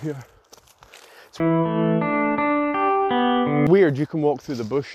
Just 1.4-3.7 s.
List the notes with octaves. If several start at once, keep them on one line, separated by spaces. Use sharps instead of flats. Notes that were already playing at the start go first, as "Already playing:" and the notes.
Already playing: E3 E4
A3
D4
D4
G4
B3
D3